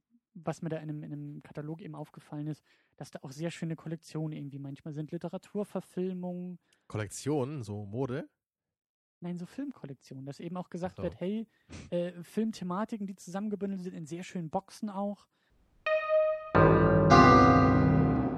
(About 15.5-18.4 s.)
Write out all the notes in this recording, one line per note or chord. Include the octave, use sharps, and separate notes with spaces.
D#5
A1 G2 D#3 F3 G3
C#2 B2 B3 C4 F4 G4